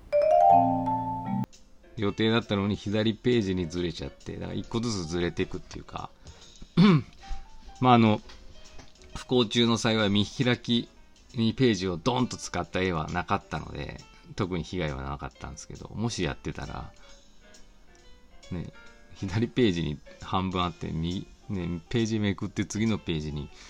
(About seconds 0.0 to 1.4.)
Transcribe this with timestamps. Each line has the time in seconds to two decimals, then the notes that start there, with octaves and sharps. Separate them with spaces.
0.13 D5
0.22 D#5
0.31 F5
0.41 G5
0.49 A#2 F3 C4 A5
0.86 A5
1.25 C3 G3 A#3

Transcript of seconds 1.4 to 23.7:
予定だったのに左ページにずれちゃって、だから一個ずつずれていくっていうか、まああの、不幸中の幸い見開きにページをドンと使った絵はなかったので、特に被害はなかったんですけど、もしやってたら、ね、左ページに半分あって、右、ね、ページめくって次のページに